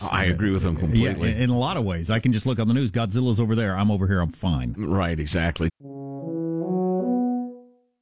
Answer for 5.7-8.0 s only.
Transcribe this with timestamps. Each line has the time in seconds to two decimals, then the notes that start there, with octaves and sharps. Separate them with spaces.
5.81 C#3
6.22 E3
6.62 F#3
7.01 B3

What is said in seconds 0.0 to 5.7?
I agree with him Yeah, completely. in a lot of ways. I can just look on the news. Godzilla's over there. I'm over here. I'm fine. Right, exactly.